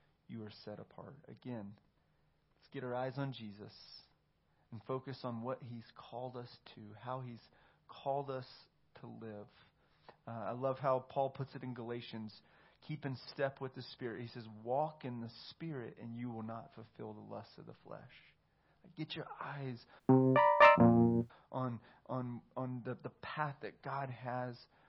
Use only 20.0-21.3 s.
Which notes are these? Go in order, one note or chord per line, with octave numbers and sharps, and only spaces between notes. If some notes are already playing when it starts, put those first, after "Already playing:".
C3
D5 A#5 B5
D5 D#5 A#5 C6 D6 E6
F2 A#2